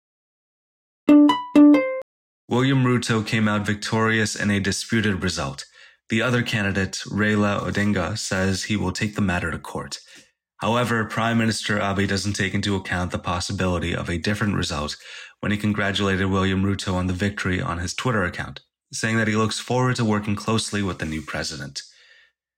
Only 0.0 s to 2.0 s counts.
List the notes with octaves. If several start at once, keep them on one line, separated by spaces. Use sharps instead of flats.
D4
B5
D4
C5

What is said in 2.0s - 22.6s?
William Ruto came out victorious in a disputed result, the other candidate, Raila Odinga, says he will take the matter to court. However, Prime Minister Abiy doesn't take into account the possibility of a different result when he congratulated William Ruto on the victory on his Twitter account, saying that he looks forward to working closely with the new president.